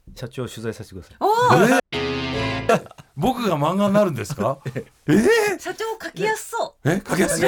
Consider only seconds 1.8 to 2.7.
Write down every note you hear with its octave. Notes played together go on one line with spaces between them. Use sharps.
E2 C3 G#4
A1 F4 A4 C#5 B5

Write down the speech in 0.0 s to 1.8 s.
社長取材させてください。おえー。